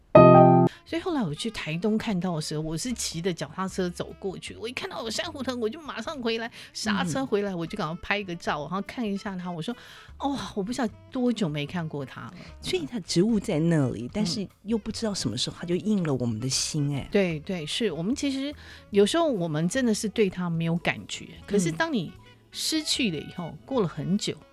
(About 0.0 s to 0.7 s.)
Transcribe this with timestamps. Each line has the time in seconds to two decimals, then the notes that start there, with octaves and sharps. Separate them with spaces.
0.15 C3 F3 D#5
0.34 G5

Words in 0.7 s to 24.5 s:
所以后来我去台东看到的时候，我是骑着脚踏车走过去，我一看到有珊瑚藤，我就马上回来刹车回来，我就赶快拍一个照，然后看一下它，我说哦，我不知道多久没看过它了，所以。它植物在那里，但是又不知道什么时候它就应了我们的心哎、欸。对对，是我们其实有时候我们真的是对它没有感觉，可是当你失去了以后，过了很久，